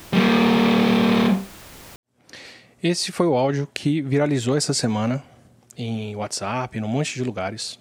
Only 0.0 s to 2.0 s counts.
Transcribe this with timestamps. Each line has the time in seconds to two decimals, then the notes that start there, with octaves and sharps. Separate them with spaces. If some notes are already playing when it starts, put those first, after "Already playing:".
0.13 G3 A#3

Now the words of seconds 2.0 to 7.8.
Esse foi o áudio que viralizou essa semana em WhatsApp, num monte de lugares.